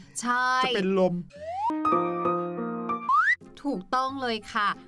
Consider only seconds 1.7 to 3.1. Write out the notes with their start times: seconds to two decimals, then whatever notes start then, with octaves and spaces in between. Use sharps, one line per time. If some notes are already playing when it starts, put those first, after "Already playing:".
Already playing: D#4
1.85 D#6
1.92 F3 D6
2.25 F3 D#6
2.57 A#3
2.89 D6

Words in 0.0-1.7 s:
ใช่จะเป็นลม